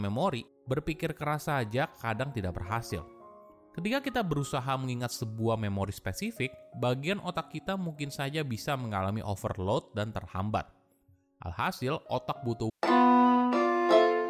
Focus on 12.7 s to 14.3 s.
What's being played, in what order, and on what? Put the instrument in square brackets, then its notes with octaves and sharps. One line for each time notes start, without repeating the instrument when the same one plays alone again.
[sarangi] B3 [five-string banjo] F4 A5
[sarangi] F4 [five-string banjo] D5
[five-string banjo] F3 A4 E5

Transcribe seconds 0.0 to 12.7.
memori, berpikir keras saja kadang tidak berhasil. Ketika kita berusaha mengingat sebuah memori spesifik, bagian otak kita mungkin saja bisa mengalami overload dan terhambat. Alhasil, otak butuh